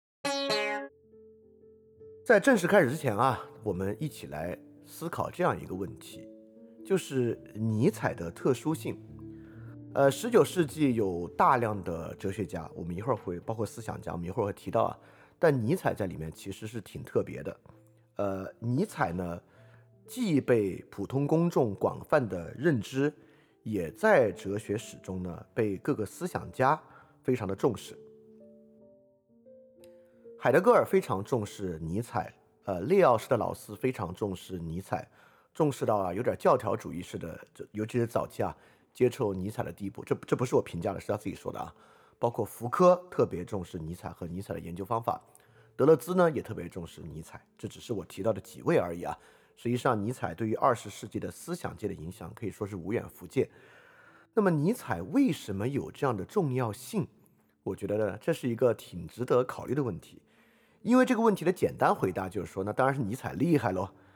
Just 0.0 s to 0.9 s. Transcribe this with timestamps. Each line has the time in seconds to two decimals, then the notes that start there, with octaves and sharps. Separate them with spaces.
0.25 C#4
0.50 G#3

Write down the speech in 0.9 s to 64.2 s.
在正式开始之前啊，我们一起来思考这样一个问题。就是尼采的特殊性，呃，十九世纪有大量的哲学家，我们一会儿会包括思想家，我们一会儿会提到啊。但尼采在里面其实是挺特别的，呃，尼采呢，既被普通公众广泛的认知，也在哲学史中呢被各个思想家非常的重视。海德格尔非常重视尼采，呃，列奥施的老师非常重视尼采。重视到啊，有点教条主义式的，这尤其是早期啊，接受尼采的地步。这这不是我评价的，是他自己说的啊。包括福柯特别重视尼采和尼采的研究方法，德勒兹呢也特别重视尼采。这只是我提到的几位而已啊。实际上，尼采对于二十世纪的思想界的影响可以说是无远弗届。那么，尼采为什么有这样的重要性？我觉得呢，这是一个挺值得考虑的问题。因为这个问题的简单回答就是说，那当然是尼采厉害喽。